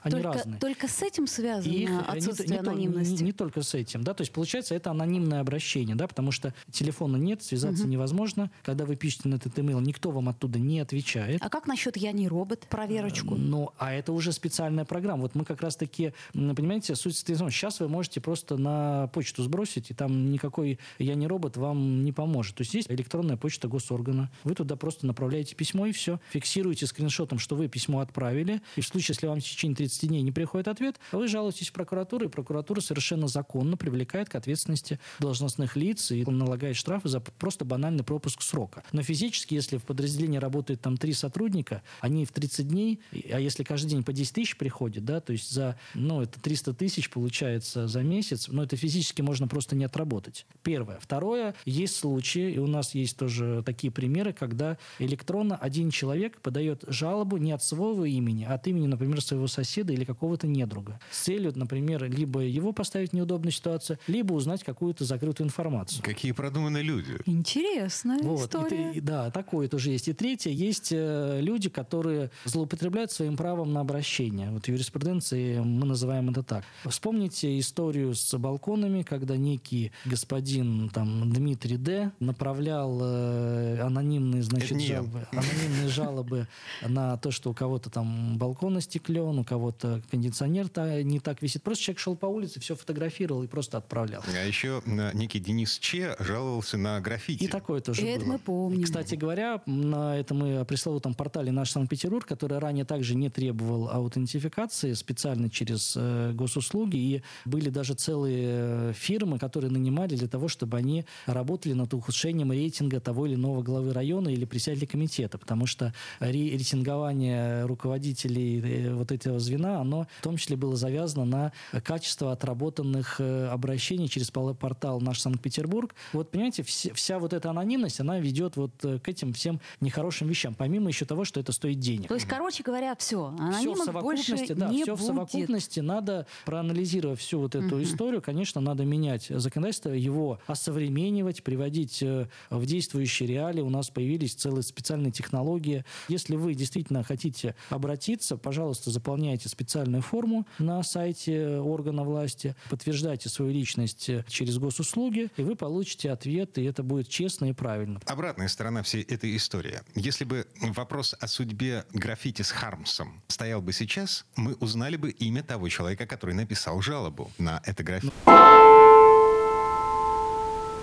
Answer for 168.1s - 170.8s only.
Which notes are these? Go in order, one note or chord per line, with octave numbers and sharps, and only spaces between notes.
A4 C6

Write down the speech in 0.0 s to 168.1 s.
Они только, разные. только с этим связано их, не- отсутствие не, то- анонимности. Не, не только с этим, да, то есть получается это анонимное обращение, да, потому что телефона нет, связаться невозможно. Когда вы пишете на этот имейл, никто вам оттуда не отвечает. А как насчет «Я не робот»? Проверочку. Ну, а это уже специальная программа. Вот мы как раз-таки, понимаете, суть состоит в том, сейчас вы можете просто на почту сбросить, и там никакой «я не робот» вам не поможет. То есть есть электронная почта госоргана. Вы туда просто направляете письмо, и все. Фиксируете скриншотом, что вы письмо отправили. И в случае, если вам в течение 30 дней не приходит ответ, вы жалуетесь в прокуратуру, и прокуратура совершенно законно привлекает к ответственности должностных лиц и налагает штрафы за просто банальный пропуск срока. Но физически, если в подразделении работает там три сотрудника, они в 30 дней, а если каждый день по 10 тысяч приходит, да, то есть за, ну, это 300 тысяч получается за месяц, но это физически можно просто не отработать. Первое. Второе, есть случаи, и у нас есть тоже такие примеры, когда электронно один человек подает жалобу не от своего имени, а от имени, например, своего соседа или какого-то недруга. С целью, например, либо его поставить в неудобную ситуацию, либо узнать какую-то закрытую информацию. Какие продуманные люди. Интересная Вот. И история. ты- да, такое тоже есть. И третье, есть э, люди, которые злоупотребляют своим правом на обращение. Вот в юриспруденции мы называем это так. Вспомните историю с балконами, когда некий господин там, Дмитрий Д. направлял э, анонимные, значит, Это жалобы, анонимные жалобы на то, что у кого-то там балкон остеклен, у кого-то кондиционер та- не так висит. Просто человек шел по улице, все фотографировал и просто отправлял. А еще э, некий Денис Че жаловался на граффити. И такое тоже И это было. мы помним. Кстати говоря, на этом и пресловутом портале «Наш Санкт-Петербург», который ранее также не требовал аутентификации специально через э, госуслуги, и были даже целые э, фирмы, которые нанимали для того, чтобы они работали над ухудшением рейтинга того или иного главы района или председателя комитета, потому что ре- рейтингование руководителей э, вот этого звена, оно в том числе было завязано на качество отработанных обращений через портал «Наш Санкт-Петербург». Вот, понимаете, вся вот эта анонимность, она ведет вот к этим всем нехорошим вещам, помимо еще того, что это стоит денег. То есть, короче говоря, все. Все в Анонимок больше совокупности, да, не все в совокупности надо, проанализировав всю вот эту историю, конечно, надо менять законодательство, его осовременивать, приводить э, в действующие реалии. У нас появились целые специальные технологии. Если вы действительно хотите обратиться, пожалуйста, заполняйте специальную форму на сайте органа власти, подтверждайте свою личность э, через госуслуги, и вы получите ответ, и это будет честно и правильно. Обратная сторона всей этой истории. Если бы вопрос о судьбе граждан граффити с Хармсом стоял бы сейчас, мы узнали бы имя того человека, который написал жалобу на это граффити.